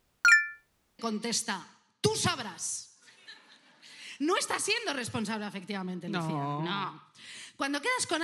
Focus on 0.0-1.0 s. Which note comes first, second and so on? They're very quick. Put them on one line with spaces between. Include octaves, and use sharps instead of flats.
F6 D7 A6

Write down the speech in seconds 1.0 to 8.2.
contesta, tú sabrás. No estás siendo responsable afectivamente, Lucía. No. No. Cuando quedas con